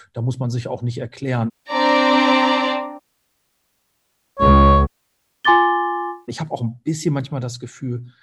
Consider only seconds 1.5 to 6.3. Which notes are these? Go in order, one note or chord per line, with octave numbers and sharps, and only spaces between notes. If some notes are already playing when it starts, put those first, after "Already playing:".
C4 D4 D5 A#5
C#2 C#5
F4 G#5 C6 D6 A6 G7